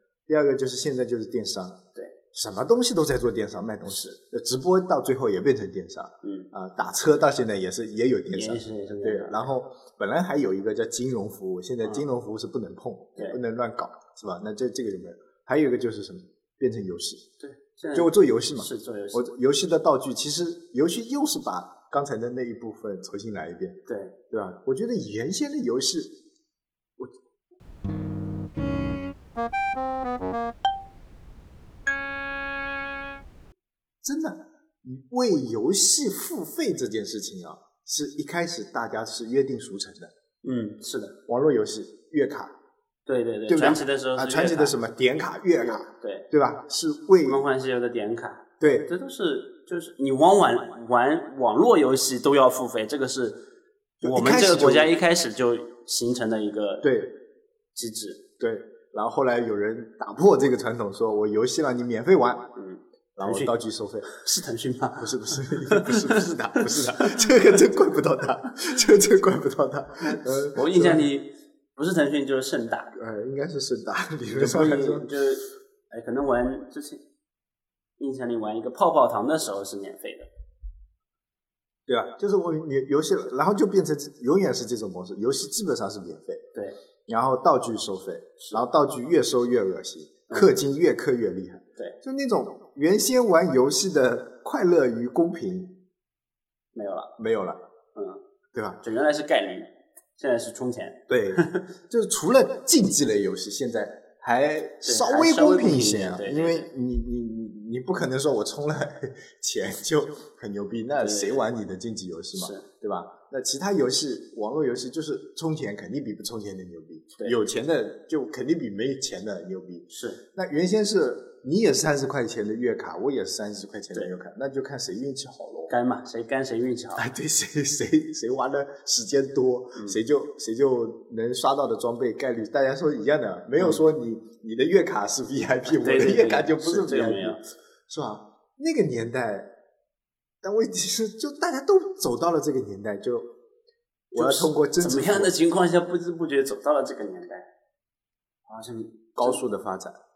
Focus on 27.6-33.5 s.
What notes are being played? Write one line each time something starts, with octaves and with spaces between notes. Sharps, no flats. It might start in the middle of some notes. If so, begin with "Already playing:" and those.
G2 D#3
C2 F#2 A2 D#3 C#4
A#3
G5
C4
B3
F#2
A#3
G5
C#4 G#6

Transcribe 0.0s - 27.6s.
第二个就是现在就是电商，对，什么东西都在做电商卖东西，直播到最后也变成电商。嗯，啊，打车到现在也是也有电商。也，是也是对，然后本来还有一个叫金融服务，现在嗯金融服务是不能碰，对。不能乱搞，是吧？那这这个就没有。还有一个就是什么，变成游戏，对，就我做游戏嘛，是做游戏，我游戏的道具，其实游戏又是把刚才的那一部分重新来一遍，对，对吧？我觉得原先的游戏，我